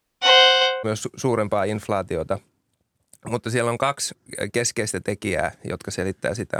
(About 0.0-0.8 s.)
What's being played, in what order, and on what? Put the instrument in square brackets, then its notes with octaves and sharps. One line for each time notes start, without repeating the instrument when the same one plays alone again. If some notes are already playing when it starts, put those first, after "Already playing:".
[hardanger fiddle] C5 F#5